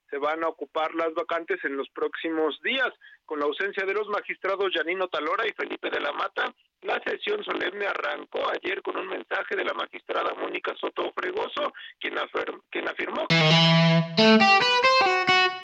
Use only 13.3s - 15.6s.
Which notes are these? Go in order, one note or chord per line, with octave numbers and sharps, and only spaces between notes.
E3
D#3
E3
A3
G4
B4
C5
G4
F#4
F#4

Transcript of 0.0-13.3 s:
se van a ocupar las vacantes en los próximos días. Con la ausencia de los magistrados Yanino Talora y Felipe de la Mata, la sesión solemne arrancó ayer con un mensaje de la magistrada Mónica Soto Fregoso, quien, quien afirmó